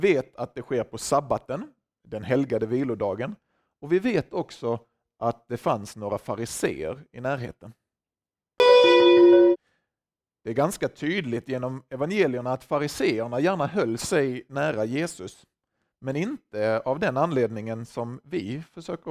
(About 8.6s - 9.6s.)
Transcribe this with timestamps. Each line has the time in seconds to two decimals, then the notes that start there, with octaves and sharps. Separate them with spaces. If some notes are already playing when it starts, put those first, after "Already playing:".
Already playing: G#4 B4
8.68 C#5
8.84 F4
9.00 F4
9.17 F4
9.33 C#5